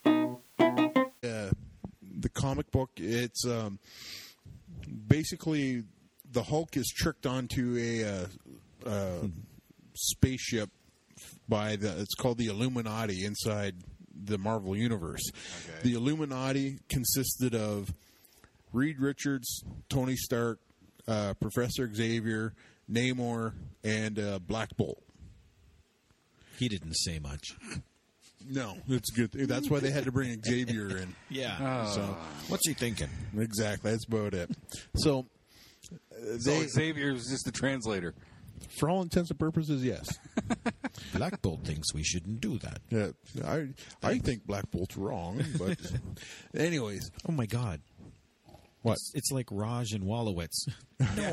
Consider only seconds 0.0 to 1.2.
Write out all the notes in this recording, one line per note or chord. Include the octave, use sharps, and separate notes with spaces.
B2 D#4
B2 E4
D#4
C4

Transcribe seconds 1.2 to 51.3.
uh, the comic book, it's um, basically the Hulk is tricked onto a uh, uh, spaceship by the. It's called the Illuminati inside the Marvel universe. Okay. The Illuminati consisted of Reed Richards, Tony Stark, uh, Professor Xavier, Namor, and uh, Black Bolt. He didn't say much. No, it's good. That's why they had to bring Xavier in. Yeah. So What's he thinking? exactly, that's about it. So uh, So Xavier was just the translator. for all intents and purposes, yes. Black Bolt thinks we shouldn't do that. Yeah, I I think Black Bolt's wrong, but anyways, Oh my god. what? It's, it's like Raj and Wolowitz. No,